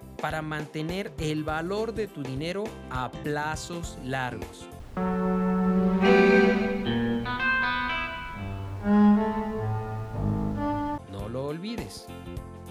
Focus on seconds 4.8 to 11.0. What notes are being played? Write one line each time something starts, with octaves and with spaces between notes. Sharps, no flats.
F#3 A4
G3
A3 B3 G4
A#2
B3
C5
B3
E4
G2
G#3
A3
A2
G#1
D4